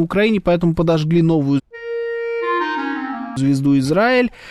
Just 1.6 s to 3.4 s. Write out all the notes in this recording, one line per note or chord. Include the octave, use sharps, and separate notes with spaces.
A#4
F4
D#4
C#4
C4
A#3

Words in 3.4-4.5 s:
звезду Израиль.